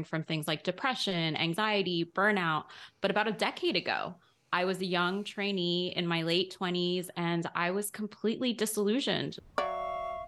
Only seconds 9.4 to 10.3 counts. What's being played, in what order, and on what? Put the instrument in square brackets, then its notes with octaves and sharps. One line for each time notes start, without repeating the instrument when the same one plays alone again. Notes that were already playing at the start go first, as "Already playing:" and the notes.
[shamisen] F#3 D5 [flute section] E5 F5 C#6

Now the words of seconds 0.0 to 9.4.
from things like depression, anxiety, burnout. But about a decade ago, I was a young trainee in my late 20s and I was completely disillusioned